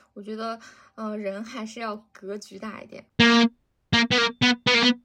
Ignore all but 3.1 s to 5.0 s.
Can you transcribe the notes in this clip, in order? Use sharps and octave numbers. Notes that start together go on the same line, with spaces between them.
A#3
A#3
B3
A#3
B3
B3
A#3
B3